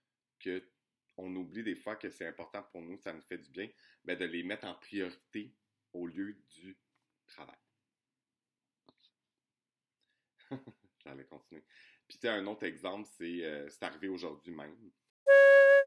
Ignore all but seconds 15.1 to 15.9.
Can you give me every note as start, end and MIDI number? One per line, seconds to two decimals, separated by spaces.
15.27 15.79 73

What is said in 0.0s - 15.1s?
que on oublie des fois que c'est important pour nous, ça nous fait du bien, mais ben, de les mettre en priorité au lieu du travail. J'allais continuer. Puis, tu un autre exemple, c'est euh, arrivé aujourd'hui même.